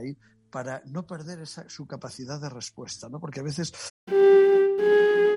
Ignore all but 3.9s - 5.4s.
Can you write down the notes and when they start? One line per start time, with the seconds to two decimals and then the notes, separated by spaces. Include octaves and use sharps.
4.11 G4
4.81 G#4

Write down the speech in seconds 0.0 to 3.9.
ahí, para no perder esa, su capacidad de respuesta, ¿no? Porque a veces